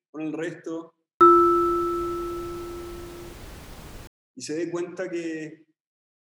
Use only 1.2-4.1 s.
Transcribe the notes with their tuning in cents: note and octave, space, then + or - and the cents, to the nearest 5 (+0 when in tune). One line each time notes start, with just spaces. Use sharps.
F4 -15 E6 +0